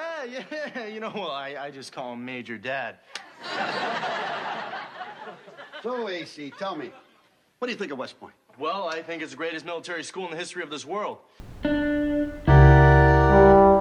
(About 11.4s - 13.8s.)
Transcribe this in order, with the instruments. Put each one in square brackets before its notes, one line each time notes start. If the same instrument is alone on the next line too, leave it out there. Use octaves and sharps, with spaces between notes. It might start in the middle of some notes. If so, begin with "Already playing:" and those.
[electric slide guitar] D4
[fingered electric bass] C#2 [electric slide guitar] E4 G4 [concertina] A#4 D5 F#5
[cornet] G3